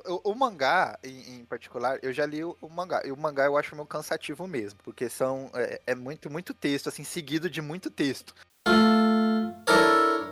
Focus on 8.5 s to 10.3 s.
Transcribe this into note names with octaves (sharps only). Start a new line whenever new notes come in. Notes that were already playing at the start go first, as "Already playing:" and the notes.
A3 F4
D4 E4 A4 A#4 C#5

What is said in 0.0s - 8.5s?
O, o mangá, em, em particular, eu já li o, o mangá. E o mangá eu acho meio cansativo mesmo. Porque são. É, é muito, muito texto, assim, seguido de muito texto.